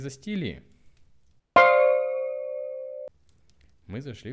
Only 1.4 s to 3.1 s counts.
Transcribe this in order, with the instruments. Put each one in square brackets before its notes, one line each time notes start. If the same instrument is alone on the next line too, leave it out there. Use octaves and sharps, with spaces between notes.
[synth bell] C5 D5 [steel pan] F5 C6